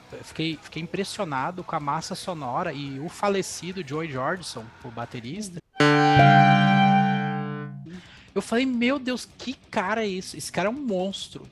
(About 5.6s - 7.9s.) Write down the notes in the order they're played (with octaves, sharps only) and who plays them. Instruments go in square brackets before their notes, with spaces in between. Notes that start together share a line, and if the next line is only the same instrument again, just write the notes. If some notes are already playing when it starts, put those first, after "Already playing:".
[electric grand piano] D3 [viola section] G5
[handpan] C#3 F5 [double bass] G3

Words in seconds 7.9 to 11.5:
Uhum. Eu falei, meu Deus, que cara é esse? Esse cara é um monstro.